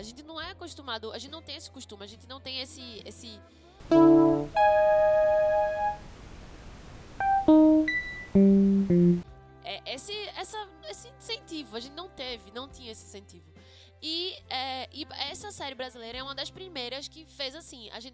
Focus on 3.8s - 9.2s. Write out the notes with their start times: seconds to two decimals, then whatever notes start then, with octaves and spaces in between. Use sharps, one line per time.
3.91 D3 E4
4.56 D#5 G#5
7.20 G5
7.48 D#4
7.88 B6
8.35 G3
8.90 F3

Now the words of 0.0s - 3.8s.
A gente não é acostumado, a gente não tem esse costume, a gente não tem esse esse